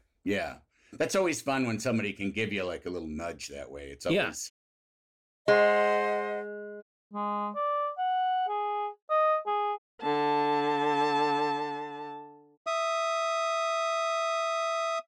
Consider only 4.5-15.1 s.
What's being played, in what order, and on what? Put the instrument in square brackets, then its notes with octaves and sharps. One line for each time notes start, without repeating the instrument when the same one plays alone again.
[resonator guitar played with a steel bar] G#3 [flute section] C5 D#5 F#5
[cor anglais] G#3
D5
F#5
G#4
D#5
G#4
[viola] D3 A5
[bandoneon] E5 D#6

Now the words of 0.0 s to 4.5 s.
Yeah. That's always fun when somebody can give you like a little nudge that way. It's always.